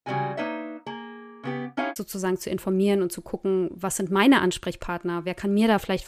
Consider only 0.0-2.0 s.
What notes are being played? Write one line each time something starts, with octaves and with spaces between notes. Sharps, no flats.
C#3 E3 G3 G#3 F#4 G#5
A#3 D#4 B4 C#5 E5
A#3 G#4
C#3 B3 G4
C#4 D#4 E4 G4 C#5 F5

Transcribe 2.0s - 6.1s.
sozusagen zu informieren und zu gucken, was sind meine Ansprechpartner, wer kann mir da vielleicht